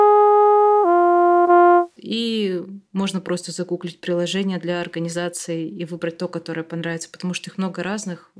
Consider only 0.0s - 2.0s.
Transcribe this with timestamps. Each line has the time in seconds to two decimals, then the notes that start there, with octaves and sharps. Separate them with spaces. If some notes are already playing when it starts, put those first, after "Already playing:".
Already playing: G#4
0.84 F4
1.47 F4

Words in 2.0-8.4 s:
И можно просто загуглить приложение для организации и выбрать то, которое понравится, потому что их много разных.